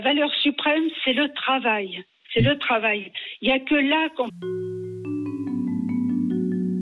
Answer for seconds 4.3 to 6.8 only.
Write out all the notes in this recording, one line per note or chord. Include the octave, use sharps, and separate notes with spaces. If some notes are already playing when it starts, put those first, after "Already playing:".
Already playing: F3
A2 F#4
A2
A2
G#2 D4
G#2 C#4
F#3 B3
G#2 A3
G#2 B3
F#3 D4
F#3 F#4
F#3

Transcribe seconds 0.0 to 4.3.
valeur suprême, c'est le travail. C'est le travail. Il n'y a que là qu'on